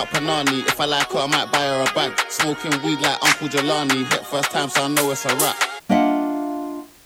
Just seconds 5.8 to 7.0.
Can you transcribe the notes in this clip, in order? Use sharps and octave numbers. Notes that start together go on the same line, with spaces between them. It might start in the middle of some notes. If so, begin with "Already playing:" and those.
A#3 D4 F4 D#5 E5 F#5